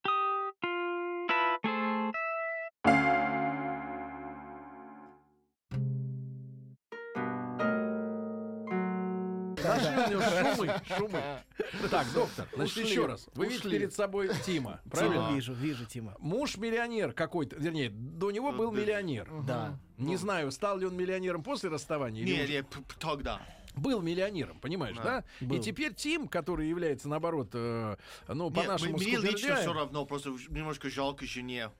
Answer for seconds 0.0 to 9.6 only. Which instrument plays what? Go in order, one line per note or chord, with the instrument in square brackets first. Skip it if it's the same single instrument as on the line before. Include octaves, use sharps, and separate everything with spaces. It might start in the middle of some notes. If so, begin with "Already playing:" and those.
[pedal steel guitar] G4 D#6
F4
E4 F4 B4 A5 B5
A3 G#4 A4 C5
E5
[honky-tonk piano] D2 C#4 F5
[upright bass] C3 G#3
[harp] A#4
G2 B2
A2 A#4 D#5 F6
F#3 C6